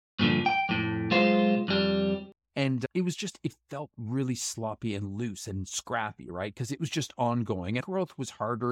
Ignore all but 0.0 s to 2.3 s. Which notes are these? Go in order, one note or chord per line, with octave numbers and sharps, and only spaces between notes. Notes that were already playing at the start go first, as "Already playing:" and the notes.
G2 A#2 D3 F3
G5
F2 A2
B1 G#3 F4 C5
F2 G3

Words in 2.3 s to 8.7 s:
And uh, it was just, it felt really sloppy and loose and scrappy, right? Because it was just ongoing and growth was harder.